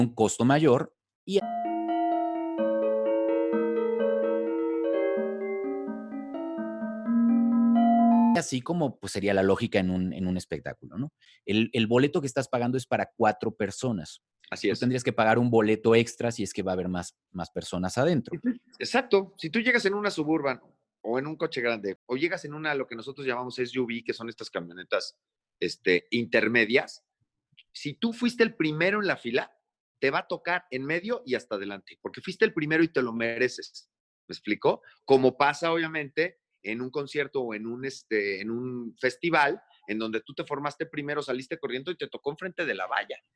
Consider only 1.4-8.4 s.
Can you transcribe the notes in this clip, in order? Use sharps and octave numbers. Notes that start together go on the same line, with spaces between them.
A3 F5
E4
E4 F5
E4 E5
E4
A3 C#5
A4 C#5
E4 C#5
E4 A#4
A3 A#4
A4 A#4
A3 C#5
E4 A#4
E4
A#4
E4 A#4
C#5
G4 D5
A3
G4
C#4
A3
C#4
E4 E5
A3
A3
A#3
C#4
A#3
C#4 F5
A#3
A5